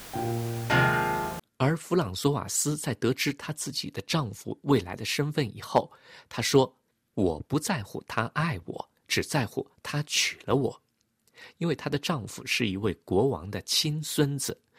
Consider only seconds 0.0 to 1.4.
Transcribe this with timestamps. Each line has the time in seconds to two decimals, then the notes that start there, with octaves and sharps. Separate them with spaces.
0.13 A#2 G5
0.70 D#2 C3 F3 G#3 A5 A#6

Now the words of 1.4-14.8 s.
而弗朗索瓦斯在得知她自己的丈夫未来的身份以后，她说：“我不在乎他爱我，只在乎他娶了我，因为她的丈夫是一位国王的亲孙子。”